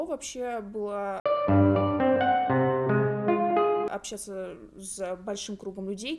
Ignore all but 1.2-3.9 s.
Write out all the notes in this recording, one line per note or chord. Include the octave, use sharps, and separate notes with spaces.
D5
G2
D5
C4
F#5
C3
G#3
F4
G#4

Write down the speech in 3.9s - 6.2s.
общаться с большим кругом людей,